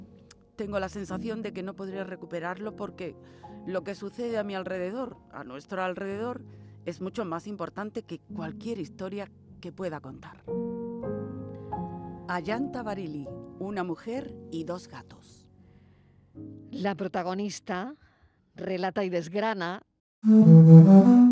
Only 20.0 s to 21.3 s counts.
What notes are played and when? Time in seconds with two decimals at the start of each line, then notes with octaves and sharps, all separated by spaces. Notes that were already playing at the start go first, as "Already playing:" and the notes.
20.25 A3
20.44 E3
20.64 E3
20.83 G3
21.03 B3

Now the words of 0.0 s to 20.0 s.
Tengo la sensación de que no podré recuperarlo porque lo que sucede a mi alrededor, a nuestro alrededor, es mucho más importante que cualquier historia que pueda contar. Ayanta Barili, una mujer y dos gatos. La protagonista relata y desgrana